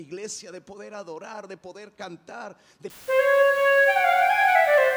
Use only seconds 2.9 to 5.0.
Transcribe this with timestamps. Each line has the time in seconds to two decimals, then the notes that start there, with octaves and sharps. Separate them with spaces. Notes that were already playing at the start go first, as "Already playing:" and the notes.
3.08 C5
3.19 C#5
3.54 C#5
3.88 G5
3.96 F#5
4.04 F5
4.13 F#5
4.22 G5
4.30 G#5
4.39 G5
4.46 F#5
4.55 E5
4.67 D5
4.78 C5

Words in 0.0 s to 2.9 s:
iglesia, de poder adorar, de poder cantar, de